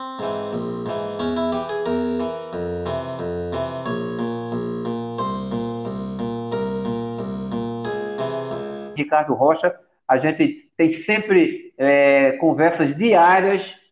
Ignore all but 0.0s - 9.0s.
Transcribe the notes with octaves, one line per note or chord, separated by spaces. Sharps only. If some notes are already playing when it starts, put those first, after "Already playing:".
Already playing: C4
G#2 E3
A#1
G#2 E3
E2 C#4
E4
E3 G4
G#4
E2 A#4
E3
F2
C3 E3
F2
C3 E3
A#1 C#5
A#2
A#1
A#2
C2 C5
A#2
C2
A#2
C2 A#4
A#2
C2
A#2
C#2 G#4
C3 E3
C#2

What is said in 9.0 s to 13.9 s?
Ricardo Rocha. A gente tem sempre é, conversas diárias